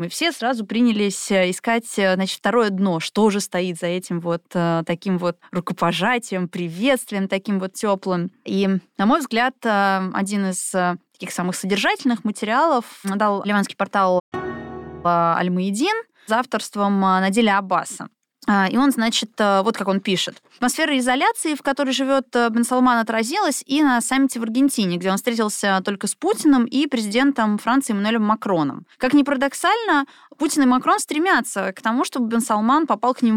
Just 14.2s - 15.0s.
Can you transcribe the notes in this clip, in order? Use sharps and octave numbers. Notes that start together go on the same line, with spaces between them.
D#2 C#3 E3 F#4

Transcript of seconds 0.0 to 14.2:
И все сразу принялись э, искать, э, значит, второе дно, что же стоит за этим вот э, таким вот рукопожатием, приветствием таким вот теплым. И, на мой взгляд, э, один из э, таких самых содержательных материалов дал ливанский портал